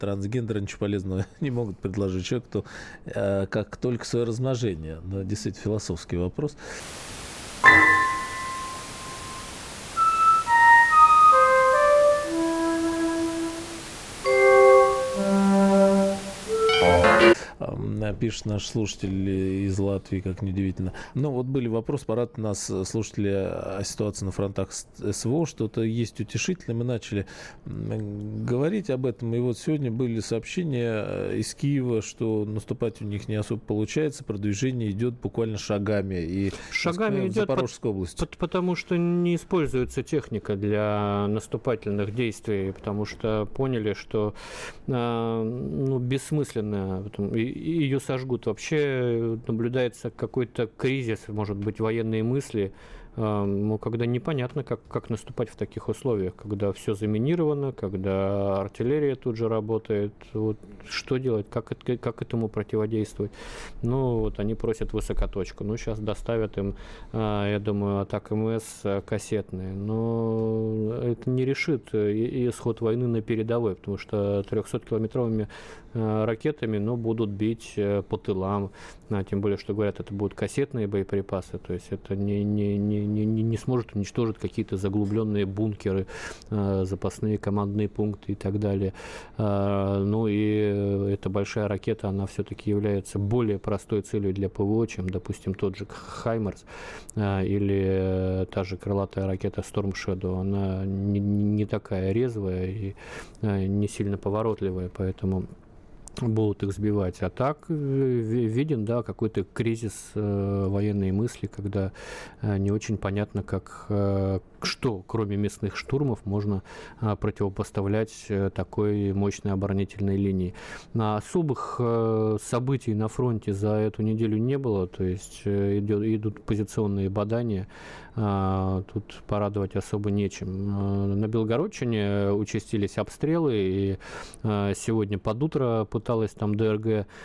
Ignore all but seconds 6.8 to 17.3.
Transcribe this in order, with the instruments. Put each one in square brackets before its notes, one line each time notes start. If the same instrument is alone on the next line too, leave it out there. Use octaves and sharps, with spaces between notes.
[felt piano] C6 A6 B6
[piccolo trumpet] E6
A#5
D#6
C5
D5
[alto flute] E4
[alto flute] G4 [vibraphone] C5 C#6
[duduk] G3
[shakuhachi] A4
[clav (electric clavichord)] F#5 G5
[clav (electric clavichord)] F2 [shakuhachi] C5
[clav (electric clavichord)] G#3 A3 F4 [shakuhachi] C#5
[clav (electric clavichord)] B3 G4 A#4 [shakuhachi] F4